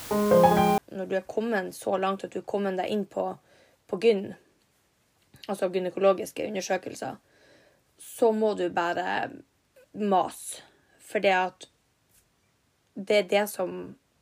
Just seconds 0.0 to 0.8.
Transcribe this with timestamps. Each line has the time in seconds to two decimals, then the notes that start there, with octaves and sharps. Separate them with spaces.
0.11 G#3
0.31 F3 C5
0.44 G#5
0.51 G#3
0.57 G5